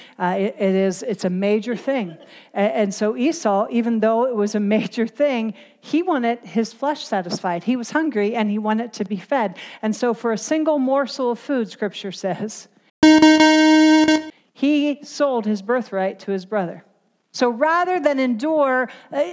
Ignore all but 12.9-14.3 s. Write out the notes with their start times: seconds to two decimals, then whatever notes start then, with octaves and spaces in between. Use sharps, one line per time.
13.03 D#4
13.21 D#4
13.41 D#4
14.07 D#4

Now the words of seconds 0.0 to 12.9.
Uh, it, it is, it's a major thing. And, and so Esau, even though it was a major thing, he wanted his flesh satisfied. He was hungry and he wanted to be fed. And so, for a single morsel of food, scripture says,